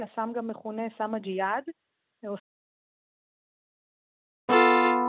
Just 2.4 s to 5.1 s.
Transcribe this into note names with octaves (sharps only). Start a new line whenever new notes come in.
B3 F4 A4